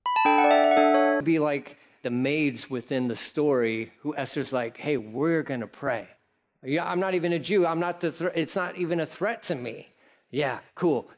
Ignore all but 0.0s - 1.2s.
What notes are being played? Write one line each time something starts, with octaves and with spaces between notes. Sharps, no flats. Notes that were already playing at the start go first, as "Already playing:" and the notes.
B5
A5
D4 A4 G5
F#5
D5
E5
E5
F#5
D4 A4 E5
C#5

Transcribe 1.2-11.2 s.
be like the maids within the story who Esther's like, hey, we're going to pray. Yeah, I'm not even a Jew. I'm not the th- it's not even a threat to me. Yeah, cool.